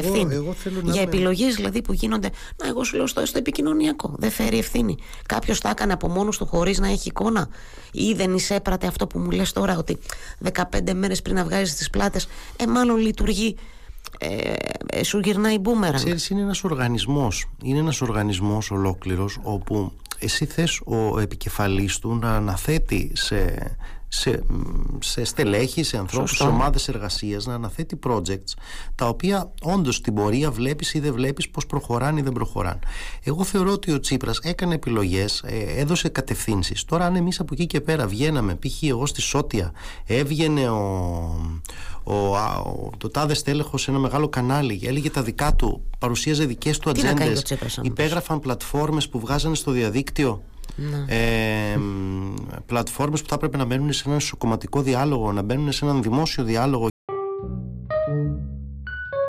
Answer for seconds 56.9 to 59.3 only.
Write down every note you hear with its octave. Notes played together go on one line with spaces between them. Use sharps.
G4
B1
D#5
D3
C#2
F#6
C#5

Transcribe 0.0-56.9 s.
ευθύνη. Εγώ θέλω για επιλογές δηλαδή που γίνονται. Να, εγώ σου λέω στο, στο επικοινωνιακό. Δεν φέρει ευθύνη. Κάποιος τα έκανε από μόνος του χωρίς να έχει εικόνα; Ή δεν εισέπρατε αυτό που μου λες τώρα ότι 15 μέρες πριν να βγάζεις τις πλάτες, ε, μάλλον λειτουργεί ε, ε, σου γυρνάει μπούμερα. Ξέρεις, είναι ένας οργανισμός, είναι ένας οργανισμός ολόκληρος όπου εσύ θες ο επικεφαλής του να αναθέτει σε σε, σε στελέχη, σε ανθρώπους, σε ομάδες εργασίας, να αναθέτει projects τα οποία όντως στην πορεία βλέπεις ή δεν βλέπεις πώς προχωράνε ή δεν προχωράνε. Εγώ θεωρώ ότι ο Τσίπρας έκανε επιλογές, ε, έδωσε κατευθύνσεις. Τώρα, αν εμείς από εκεί και πέρα βγαίναμε, π.χ. εγώ στη Σότια, έβγαινε ο, ο, ο, το τάδε στέλεχος σε ένα μεγάλο κανάλι, έλεγε τα δικά του, παρουσίαζε δικές του ατζέντες, υπέγραφαν πλατφόρμες που βγάζανε στο διαδίκτυο ναι. Ε, πλατφόρμες που θα έπρεπε να μπαίνουν σε έναν σοκομματικό διάλογο να μπαίνουν σε έναν δημόσιο διάλογο